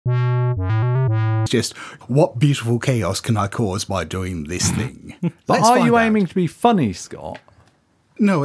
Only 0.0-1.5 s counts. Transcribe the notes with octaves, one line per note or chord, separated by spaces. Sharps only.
B2
F#2
A2
B2
C3
A2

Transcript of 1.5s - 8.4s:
just what beautiful chaos can I cause by doing this thing? But Let's are you out. aiming to be funny, Scott? No,